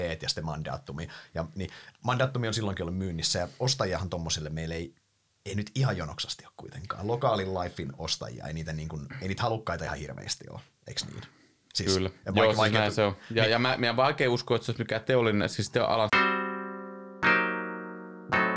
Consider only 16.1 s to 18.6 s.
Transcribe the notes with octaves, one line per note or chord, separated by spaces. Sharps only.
G3 C4 F#4 C5
F#3 A#3 D#4 G4 C5
A2 F#3 C4 D#4 A4